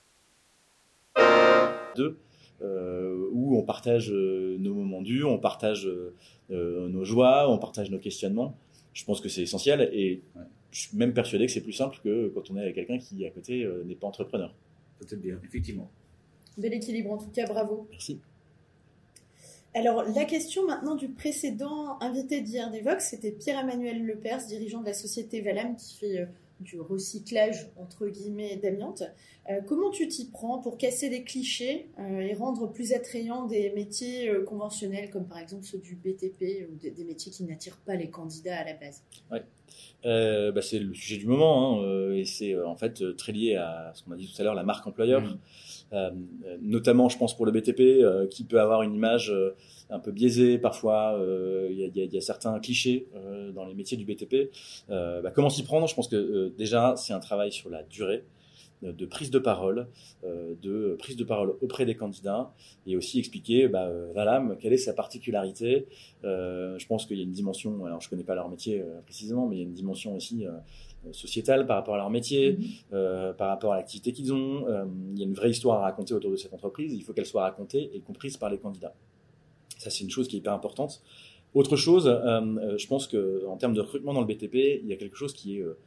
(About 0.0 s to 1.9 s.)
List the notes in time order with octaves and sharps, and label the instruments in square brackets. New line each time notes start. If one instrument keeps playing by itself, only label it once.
[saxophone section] D2 A#2 C4 A#4 C5 D#5